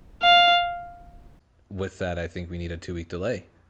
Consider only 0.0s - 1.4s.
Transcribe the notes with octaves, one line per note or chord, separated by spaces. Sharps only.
F5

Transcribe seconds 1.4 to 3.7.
with that, I think we need a two week delay.